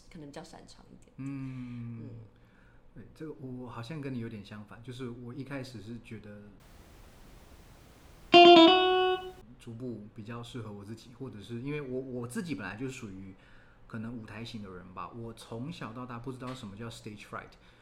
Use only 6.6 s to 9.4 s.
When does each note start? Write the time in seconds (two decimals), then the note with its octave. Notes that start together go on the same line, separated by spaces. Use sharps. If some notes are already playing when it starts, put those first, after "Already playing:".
8.34 F4
8.45 F4
8.56 E4
8.68 F#4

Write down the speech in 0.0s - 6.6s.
可能比较擅长一点。嗯嗯，对，这个我好像跟你有点相反，就是我一开始是觉得